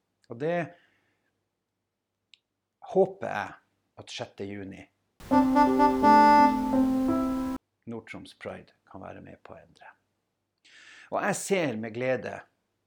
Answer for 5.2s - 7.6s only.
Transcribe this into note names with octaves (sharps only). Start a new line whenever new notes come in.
C4 D4
D4
G4
D4
A3 D4
C4
C4
E4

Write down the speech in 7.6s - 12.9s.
Nord-Troms Pride, kan være med på å endre. Og jeg ser med glede